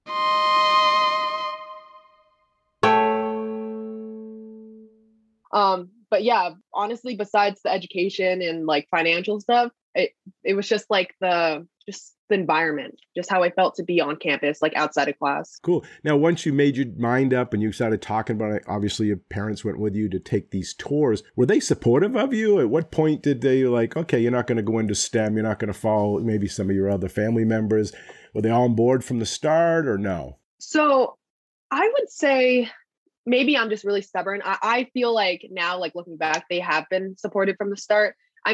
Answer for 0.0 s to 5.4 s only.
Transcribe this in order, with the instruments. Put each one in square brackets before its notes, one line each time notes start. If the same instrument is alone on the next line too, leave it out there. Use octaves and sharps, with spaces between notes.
[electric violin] D#5 C6
[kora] A3 C#5 G5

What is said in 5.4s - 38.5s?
Um, but yeah, honestly, besides the education and like financial stuff, it it was just like the just the environment, just how I felt to be on campus, like outside of class. Cool. Now, once you made your mind up and you started talking about it, obviously your parents went with you to take these tours. Were they supportive of you? At what point did they like, okay, you're not going to go into STEM, you're not going to follow maybe some of your other family members? Were they on board from the start or no? So I would say maybe I'm just really stubborn. I, I feel like now, like looking back, they have been supported from the start. I